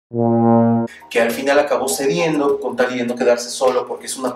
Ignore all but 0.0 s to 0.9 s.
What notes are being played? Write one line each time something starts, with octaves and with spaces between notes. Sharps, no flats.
A#2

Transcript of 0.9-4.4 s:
que al final acabó cediendo con tal y de no quedarse solo, porque es una